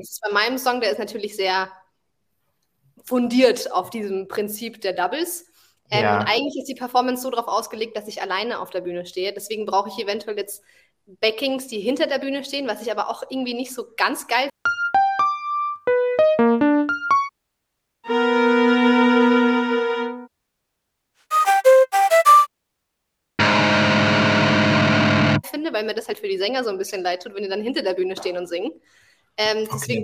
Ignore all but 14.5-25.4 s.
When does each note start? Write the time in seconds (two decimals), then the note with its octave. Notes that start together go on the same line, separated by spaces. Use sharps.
14.65 F6
14.94 G5
15.19 D6
15.87 B4
16.19 D#5
16.39 A#3
16.61 D4
16.89 F6
17.11 C#6
18.09 B3 A#4
21.31 D#6
21.46 G5
21.65 C5
21.92 G5
22.11 E5
22.26 D6
23.40 D2 G#2